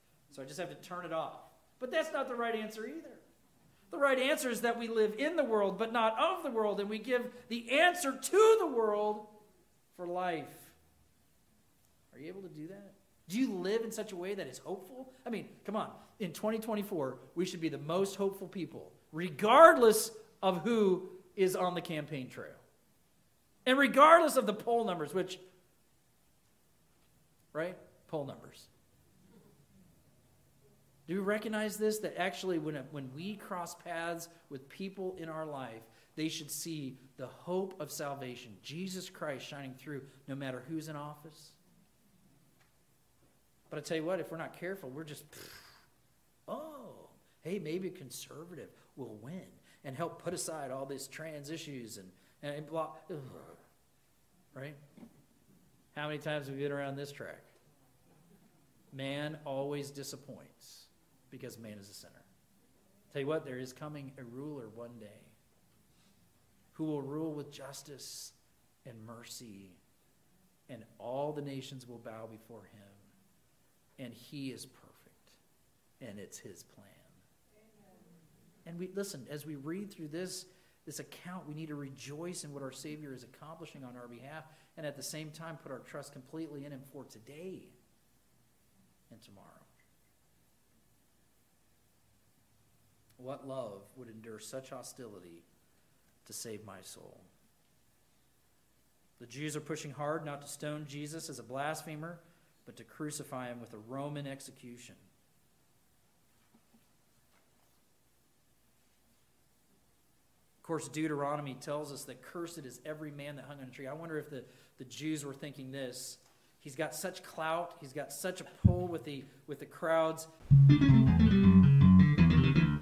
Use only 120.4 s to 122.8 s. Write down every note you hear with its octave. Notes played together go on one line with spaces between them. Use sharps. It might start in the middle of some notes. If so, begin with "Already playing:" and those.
C#3
D2 D4
C#4
C3
A3
E2 G#3
A3
B2
G3
F#2
C#3
F#2
D3
E2 E3
D#3
C3
D#3
D2 E3